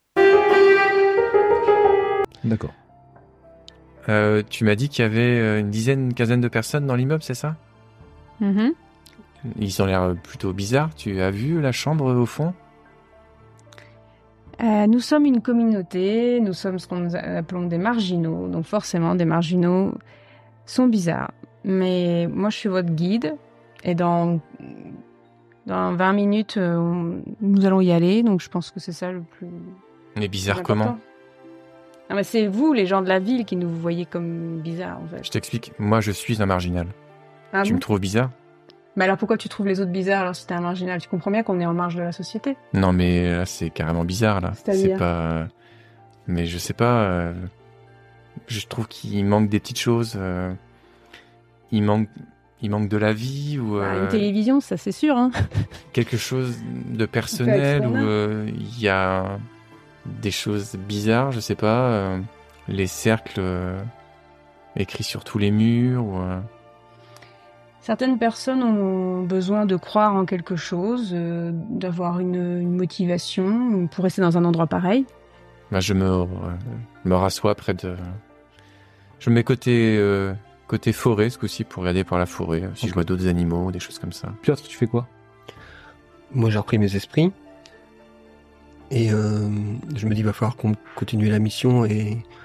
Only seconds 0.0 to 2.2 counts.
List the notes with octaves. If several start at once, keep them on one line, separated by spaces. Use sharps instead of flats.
F4 G4
G#4
G4
A#4
G#4
A#4
G#4
G4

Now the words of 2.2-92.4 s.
D'accord. Euh, tu m'as dit qu'il y avait une dizaine, une quinzaine de personnes dans l'immeuble, c'est ça? Mhm. Ils ont l'air plutôt bizarres. Tu as vu la chambre au fond? Euh, nous sommes une communauté, nous sommes ce qu'on appelons des marginaux, donc forcément des marginaux sont bizarres. Mais moi je suis votre guide et dans dans 20 minutes euh, on- nous allons y aller, donc je pense que c'est ça le plus Mais bizarre comment Ah, c'est vous les gens de la ville qui nous voyez comme bizarres en fait. Je t'explique. Moi, je suis un marginal. Ah tu bon me trouves bizarre Mais alors pourquoi tu trouves les autres bizarres alors si t'es un marginal? Tu comprends bien qu'on est en marge de la société. Non, mais là, c'est carrément bizarre là. C'est-à-dire C'est pas. Mais je sais pas. euh, Je trouve qu'il manque des petites choses. euh, Il manque. Il manque de la vie ou Bah, euh, une télévision, ça c'est sûr. Hein. quelque chose de personnel ou a. euh, il y a des choses bizarres, je sais pas, euh, les cercles euh, écrits sur tous les murs ou euh, Certaines personnes ont besoin de croire en quelque chose, euh, d'avoir une, une motivation pour rester dans un endroit pareil. bah, je me euh, me rassois près de je me mets côté euh, côté forêt ce coup-ci pour regarder par la forêt euh, si je vois d'autres animaux, des choses comme ça. Piotr, tu fais quoi? Moi, j'ai repris mes esprits. Et euh, je me dis, il va falloir qu'on continue la mission et